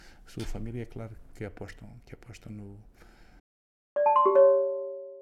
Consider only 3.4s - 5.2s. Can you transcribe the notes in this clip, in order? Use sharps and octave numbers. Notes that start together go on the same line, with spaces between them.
D5
A5
C6
G4
C#5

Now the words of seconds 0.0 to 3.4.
a sua família, é claro que apostam, que apostam no,